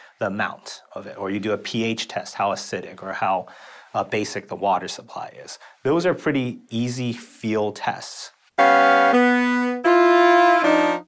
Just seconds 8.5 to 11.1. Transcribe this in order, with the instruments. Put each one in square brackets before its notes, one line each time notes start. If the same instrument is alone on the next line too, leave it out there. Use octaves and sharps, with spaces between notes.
[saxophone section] G3 B3 C#4 F5
B3
E4 F4
F3 D4 D#4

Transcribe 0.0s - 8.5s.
the amount of it or you do a ph test how acidic or how uh, basic the water supply is those are pretty easy field tests